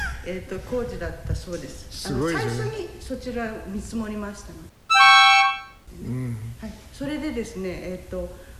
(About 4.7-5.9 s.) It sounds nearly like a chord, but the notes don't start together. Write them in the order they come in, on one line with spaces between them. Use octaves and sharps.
E6 G5 C#6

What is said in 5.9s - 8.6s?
でね、はい、それでですねえっ、と